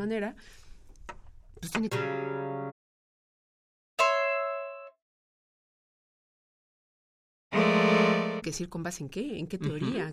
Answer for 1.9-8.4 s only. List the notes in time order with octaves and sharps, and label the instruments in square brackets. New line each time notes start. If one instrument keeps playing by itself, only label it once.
[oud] C#3 F#3 G3
[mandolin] C#5 E5 C6
[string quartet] F3 G#3 A3 A4 A#4 D5